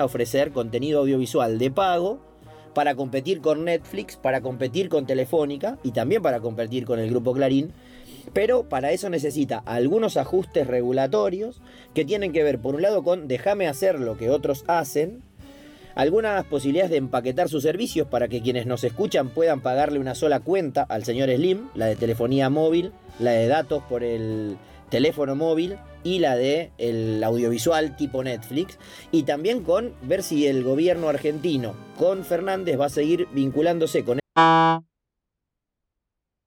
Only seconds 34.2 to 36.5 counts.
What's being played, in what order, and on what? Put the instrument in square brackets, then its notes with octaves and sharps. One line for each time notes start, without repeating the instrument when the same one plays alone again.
[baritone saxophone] E3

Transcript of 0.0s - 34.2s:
ofrecer contenido audiovisual de pago para competir con Netflix, para competir con Telefónica y también para competir con el grupo Clarín. Pero para eso necesita algunos ajustes regulatorios que tienen que ver, por un lado, con déjame hacer lo que otros hacen, algunas posibilidades de empaquetar sus servicios para que quienes nos escuchan puedan pagarle una sola cuenta al señor Slim, la de telefonía móvil, la de datos por el teléfono móvil y la de el audiovisual tipo Netflix. Y también con ver si el gobierno argentino con Fernández va a seguir vinculándose con